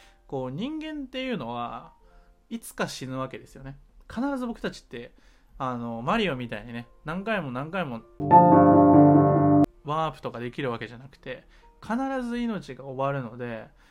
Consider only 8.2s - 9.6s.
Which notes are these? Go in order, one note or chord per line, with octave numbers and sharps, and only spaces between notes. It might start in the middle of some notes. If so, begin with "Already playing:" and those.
Already playing: G2 D3
F3 A5
G2
G2
D3
G2
G2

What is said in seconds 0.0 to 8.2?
こう、人間っていうのは、いつか死ぬわけですよね。必ず僕たちって、あの、マリオみたいにね、何回も何回も